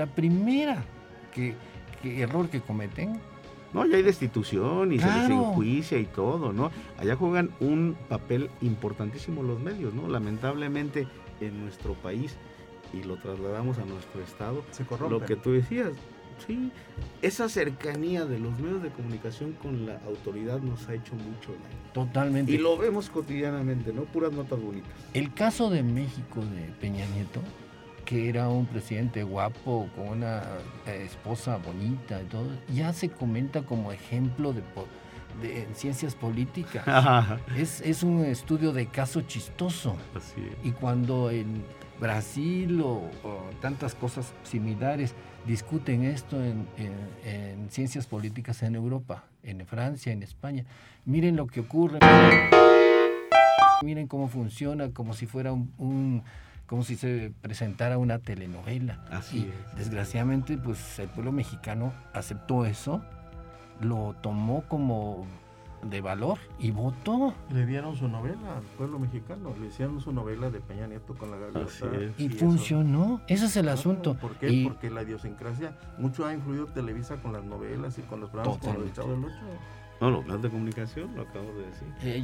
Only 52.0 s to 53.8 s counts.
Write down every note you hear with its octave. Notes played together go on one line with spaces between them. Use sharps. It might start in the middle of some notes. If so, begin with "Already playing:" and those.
A1 F2 A#4 G5
B6 C#7
F4 F#4 G#4 A#4 D#5 F#5
E5 G5
G5 D6